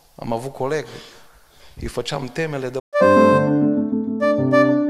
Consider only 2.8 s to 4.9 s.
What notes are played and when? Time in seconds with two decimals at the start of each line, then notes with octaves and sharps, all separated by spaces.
2.94 D5
3.01 G2 C5
3.16 A3
3.31 D3
3.46 D4
3.61 A3
3.77 A3
3.92 A3
4.07 A3
4.22 D4 D5
4.38 C3
4.53 D4 D5
4.68 D4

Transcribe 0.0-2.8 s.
Am avut colegi îi făceam temele de